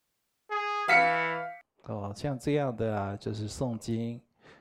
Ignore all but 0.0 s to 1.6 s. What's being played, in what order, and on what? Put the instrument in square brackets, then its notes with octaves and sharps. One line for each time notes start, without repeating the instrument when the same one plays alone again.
[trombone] G#4
[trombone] E3 [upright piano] F5 B6 C#7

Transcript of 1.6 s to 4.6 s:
哦，像这样的啊，就是诵经，